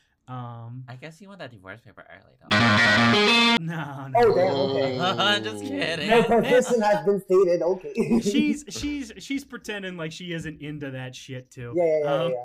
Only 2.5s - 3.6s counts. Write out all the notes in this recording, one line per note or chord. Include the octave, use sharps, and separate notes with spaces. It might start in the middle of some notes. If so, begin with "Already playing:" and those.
G#2
A#2
G#2
A#2
G#2
A#2
G#3
A#3